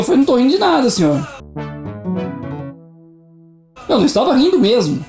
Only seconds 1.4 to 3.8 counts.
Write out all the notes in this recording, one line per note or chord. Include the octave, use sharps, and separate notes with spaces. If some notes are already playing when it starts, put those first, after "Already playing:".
Already playing: D2
D3 A3 D4 A4
G#2 G#3
F#3
B2 E3 B3 E4 B4
C#3
C#3 E3
D3
C#3